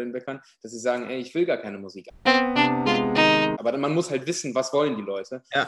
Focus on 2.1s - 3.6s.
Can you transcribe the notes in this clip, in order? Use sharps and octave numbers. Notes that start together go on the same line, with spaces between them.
B3 C4
C3 D4
G#3 F4
D#3 D#4